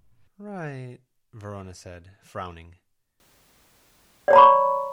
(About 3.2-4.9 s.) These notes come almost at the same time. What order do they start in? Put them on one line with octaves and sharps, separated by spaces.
D5 C#5 A#5 B5 C#6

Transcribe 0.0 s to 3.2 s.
Right, Verona said, frowning.